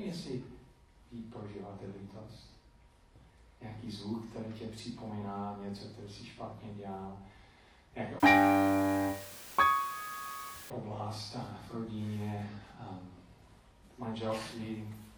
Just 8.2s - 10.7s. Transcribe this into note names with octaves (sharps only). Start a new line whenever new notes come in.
G2 G5 G#5 A#6 D7
C#6 D#6 G#6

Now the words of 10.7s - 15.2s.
oblast v rodině, manželství,